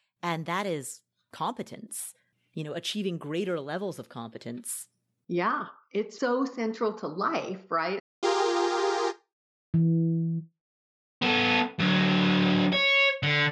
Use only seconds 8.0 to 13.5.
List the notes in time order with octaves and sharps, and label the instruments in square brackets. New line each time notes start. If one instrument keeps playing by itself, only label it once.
[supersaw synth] F4 G4 G#4 A#4
[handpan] E3
[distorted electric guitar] B3 A4
D3 F#3
C#5
D3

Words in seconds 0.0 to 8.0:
And that is competence, you know, achieving greater levels of competence. Yeah, it's so central to life, right?